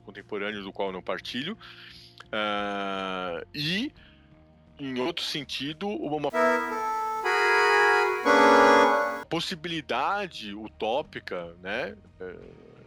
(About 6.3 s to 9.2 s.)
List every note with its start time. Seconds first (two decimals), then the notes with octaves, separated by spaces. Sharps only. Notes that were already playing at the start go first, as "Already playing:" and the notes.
6.34 B3 E4 A#4 E5
6.70 A4
7.24 F#4 G#4 A#4 G#5 B5
8.25 A#3 C#4 D4 G#4 B4 C#6